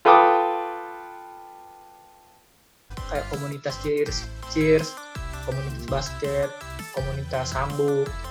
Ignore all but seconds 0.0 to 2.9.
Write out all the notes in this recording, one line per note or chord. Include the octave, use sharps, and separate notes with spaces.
F4 A4 B4 G5 D6 D#6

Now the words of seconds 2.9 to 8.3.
kayak komunitas cheers, cheers, komunitas basket, komunitas sambo,